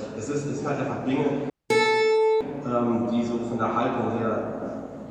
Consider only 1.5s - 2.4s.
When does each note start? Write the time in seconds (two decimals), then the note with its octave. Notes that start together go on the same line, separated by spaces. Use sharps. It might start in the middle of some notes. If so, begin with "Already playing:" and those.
1.70 A4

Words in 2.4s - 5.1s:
ähm, die so von der Haltung her